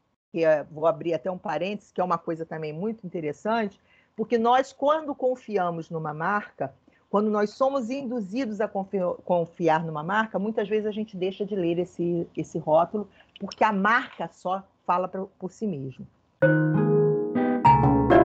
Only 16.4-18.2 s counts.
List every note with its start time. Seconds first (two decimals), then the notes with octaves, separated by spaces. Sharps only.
16.42 D#3 D#4 F4 C5
16.74 G#3 A#3 G#4
17.35 B3 D#4 G4
17.65 C#2 B2 A3 G#5 A#5
17.83 C#3
18.10 E4 F4 G4 D5 D#5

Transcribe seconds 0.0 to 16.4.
que é, vou abrir até um parênteses, que é uma coisa também muito interessante, porque nós, quando confiamos numa marca, quando nós somos induzidos a confiar numa marca, muitas vezes a gente deixa de ler esse, esse rótulo, porque a marca só fala pra, por si mesmo.